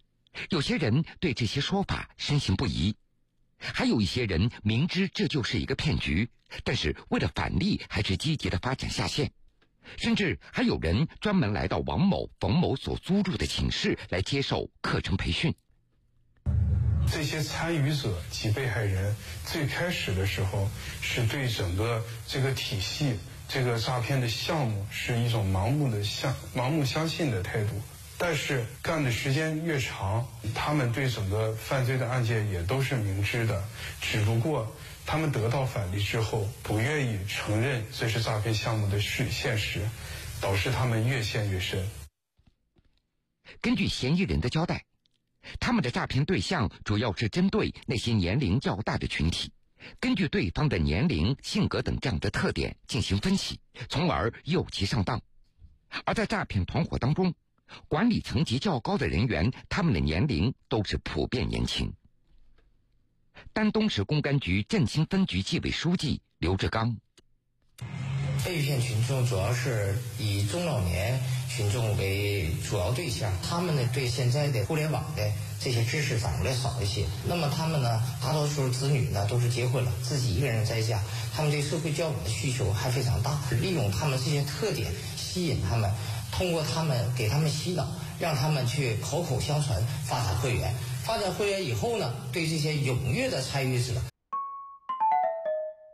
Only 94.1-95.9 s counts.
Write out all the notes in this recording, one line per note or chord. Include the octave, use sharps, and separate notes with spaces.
C#6
C6
A5
F#5
E5
D#5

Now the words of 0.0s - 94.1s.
有些人对这些说法深信不疑。还有一些人明知这就是一个骗局，但是为了返利，还是积极的发展下线，甚至还有人专门来到王某、冯某所租住的寝室来接受课程培训。这些参与者及被害人最开始的时候，是对整个这个体系、这个诈骗的项目是一种盲目的相、盲目相信的态度。但是干的时间越长，他们对整个犯罪的案件也都是明知的，只不过他们得到返利之后，不愿意承认这是诈骗项目的事现实，导致他们越陷越深。根据嫌疑人的交代，他们的诈骗对象主要是针对那些年龄较大的群体，根据对方的年龄、性格等这样的特点进行分析，从而诱其上当。而在诈骗团伙当中，管理层级较高的人员，他们的年龄都是普遍年轻。丹东市公安局振兴分局纪委书记刘志刚，被骗群众主要是以中老年群众为主要对象，他们呢对现在的互联网的这些知识掌握的少一些。那么他们呢，大多数子女呢都是结婚了，自己一个人在家，他们对社会交往的需求还非常大，利用他们这些特点吸引他们。通过他们给他们洗脑，让他们去口口相传发展会员。发展会员以后呢，对这些踊跃的参与者